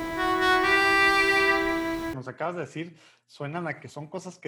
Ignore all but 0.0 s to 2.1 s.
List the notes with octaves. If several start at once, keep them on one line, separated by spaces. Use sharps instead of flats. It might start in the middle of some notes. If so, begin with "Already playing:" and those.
Already playing: E4
F#4
F#4
G4
E4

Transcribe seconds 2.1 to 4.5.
nos acabas de decir suenan a que son cosas que